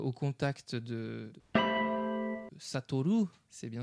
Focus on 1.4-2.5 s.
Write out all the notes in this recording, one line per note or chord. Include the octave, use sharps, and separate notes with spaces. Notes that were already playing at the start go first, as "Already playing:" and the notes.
A3 G4 C5 E5 A#5 B5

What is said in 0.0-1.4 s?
au contact de,